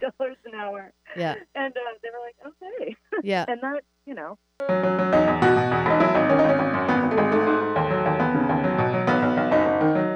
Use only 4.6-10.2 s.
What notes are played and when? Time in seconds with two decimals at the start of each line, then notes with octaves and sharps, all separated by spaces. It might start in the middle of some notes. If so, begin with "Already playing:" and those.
Already playing: C#4
4.69 F#3
4.83 F#3
4.99 F#3
5.13 E2 D#4
5.28 E2
5.42 B2 F#4
5.56 B2
5.71 E2
5.86 E1 D#4
6.00 F#3 E4
6.15 G#1 D#4
6.29 D#3 C#4
6.39 D#4
6.44 G#1 C#4
6.59 G#1
6.74 F#2
6.88 G#1 B3
7.03 G#1
7.11 A3
7.17 G#1 G#3
7.32 G#2 A3
7.47 G#2
7.61 G#2
7.76 D#2
7.90 F#3
8.06 D#2
8.20 D#2 B3
8.34 C#3
8.49 D#2
8.64 F#3
8.78 B2
8.93 F#3
9.07 B1 B3
9.22 B1
9.37 B1
9.51 F#1 D#4
9.66 F#1
9.81 D#3
9.95 F#3